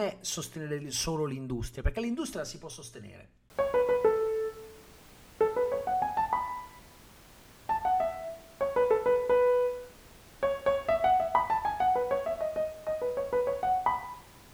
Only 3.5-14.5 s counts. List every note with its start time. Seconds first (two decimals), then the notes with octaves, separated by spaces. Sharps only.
3.59 C#5
3.74 B4
3.89 B4
4.04 A4
5.41 A4
5.56 B4
5.72 C#5
5.87 F#5
6.02 G#5
6.17 A5
6.33 B5
7.69 A5
7.85 F#5
8.00 E5
8.61 C#5
8.76 B4
8.91 A4
9.06 B4
9.29 B4
10.43 C#5
10.66 C#5
10.88 E5
11.04 F#5
11.20 E5
11.35 B5
11.50 A5
11.65 G#5
11.80 F#5
11.95 B4
12.11 C#5
12.26 E5
12.41 D#5
12.56 D#5
12.87 D#5
13.02 B4
13.17 C#5
13.33 B4
13.47 C#5
13.63 F#5
13.86 B5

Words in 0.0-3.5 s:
è sostenere solo l'industria, perché l'industria si può sostenere.